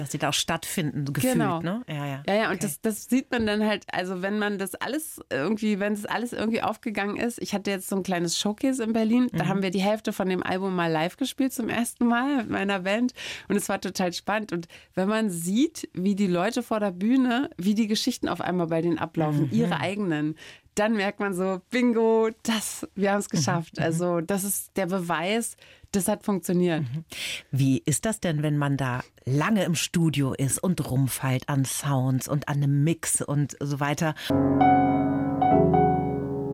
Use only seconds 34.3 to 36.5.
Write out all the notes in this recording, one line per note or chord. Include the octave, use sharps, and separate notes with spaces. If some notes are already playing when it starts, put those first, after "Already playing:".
Already playing: G#1 F#2 C#3
F#5
F#5
E1 E2 C#3 F#3 E5
F#5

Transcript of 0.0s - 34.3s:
Dass sie da auch stattfinden, gefühlt, genau. ne? Ja, ja. Ja, ja, und okay. das, das sieht man dann halt, also wenn man das alles irgendwie, wenn das alles irgendwie aufgegangen ist. Ich hatte jetzt so ein kleines Showcase in Berlin, da mhm. haben wir die Hälfte von dem Album mal live gespielt zum ersten Mal mit meiner Band und es war total spannend. Und wenn man sieht, wie die Leute vor der Bühne, wie die Geschichten auf einmal bei denen ablaufen, mhm. ihre eigenen, dann merkt man so, bingo, das, wir haben es geschafft. Mhm. Also das ist der Beweis, das hat funktioniert. Mhm. Wie ist das denn, wenn man da lange im Studio ist und rumfeilt an Sounds und an einem Mix und so weiter?